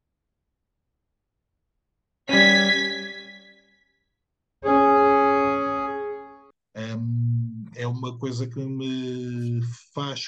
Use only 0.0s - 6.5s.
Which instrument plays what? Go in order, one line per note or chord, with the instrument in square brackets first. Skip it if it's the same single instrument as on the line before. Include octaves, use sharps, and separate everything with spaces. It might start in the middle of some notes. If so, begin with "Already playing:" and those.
[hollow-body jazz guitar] G3 C#4 [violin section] G#6 B6
[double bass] C#4 [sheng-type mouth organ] G#4